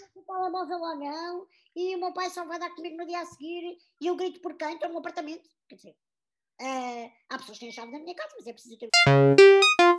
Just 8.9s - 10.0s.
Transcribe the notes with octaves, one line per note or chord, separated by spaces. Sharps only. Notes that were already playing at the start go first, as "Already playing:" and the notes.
F5
C#3
G4
D#6
F4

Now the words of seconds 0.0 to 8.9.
O telemóvel ou não, e o meu pai só vai dar comigo no dia a seguir, e eu grito por quem? Estou no apartamento. Quer dizer, Uh, há pessoas que têm a chave da minha casa, mas é preciso ter o